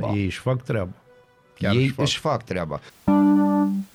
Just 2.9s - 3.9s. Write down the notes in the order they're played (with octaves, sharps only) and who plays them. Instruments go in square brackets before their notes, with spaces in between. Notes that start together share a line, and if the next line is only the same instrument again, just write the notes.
[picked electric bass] G3 [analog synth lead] D4